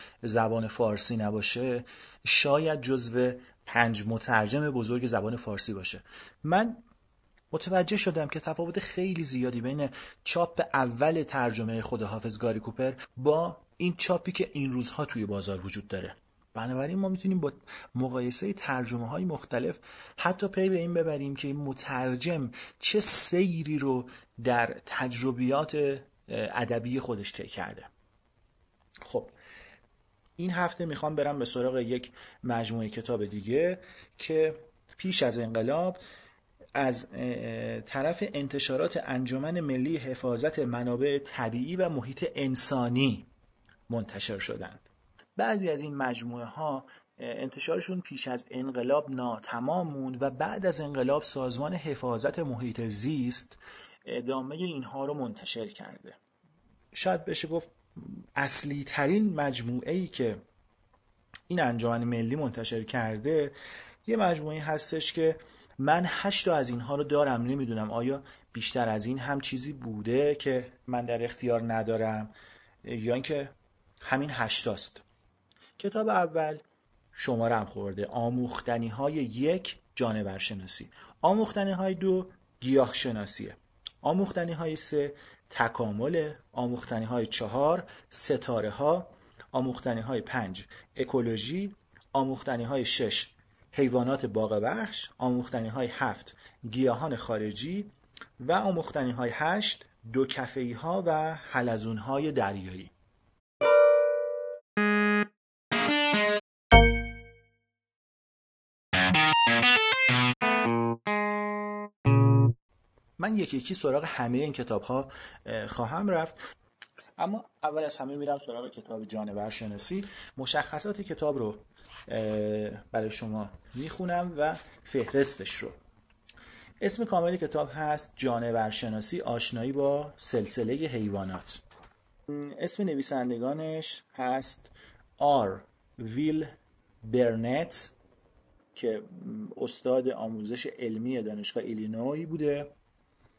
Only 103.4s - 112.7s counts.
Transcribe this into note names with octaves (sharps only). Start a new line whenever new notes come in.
A#4 B4 D5
G#3
A#3 G#4
D4
G#3
G#1 A#3 G6 C#7
F#2
D#3
A#5
A#2
B3
A4
C5
B2
A3 B3
A#2
G#3
A#2 C#3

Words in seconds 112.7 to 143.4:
من یکی یکی سراغ همه این کتاب ها خواهم رفت. اما اول از همه میرم سراغ کتاب جانور شناسی مشخصات کتاب رو برای شما می‌خونم و فهرستش رو. اسم کامل کتاب هست جانور شناسی آشنایی با سلسله حیوانات. اسم نویسندگانش هست آر ویل برنت که استاد آموزش علمی دانشگاه ایلینوی بوده.